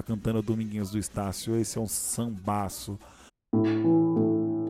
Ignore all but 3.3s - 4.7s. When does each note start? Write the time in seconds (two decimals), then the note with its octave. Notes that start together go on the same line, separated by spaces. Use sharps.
3.53 A2
3.84 E3
4.16 A2